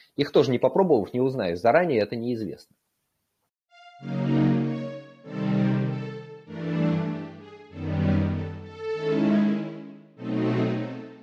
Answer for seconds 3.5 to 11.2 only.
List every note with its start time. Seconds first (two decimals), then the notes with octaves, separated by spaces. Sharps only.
3.68 F5
3.98 C#3 F#3 A#3 D#4 F5
4.29 D5
4.60 C#5
5.22 C3 D#3 G3 C4 A4
5.83 A4
6.45 G2 E3 A3 D4 A#4
6.76 A4
7.07 G4
7.38 G#4
7.68 F#2 D#3 G3 B3 A4
7.99 A#4
8.31 A4
8.61 A4
8.92 D#3 G#3 C#4 E4
10.15 B2 F#3 A3 C4 D#4 A4
10.46 G#4
10.77 A4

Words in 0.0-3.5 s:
их тоже не попробовав, не узнаешь. Заранее это неизвестно.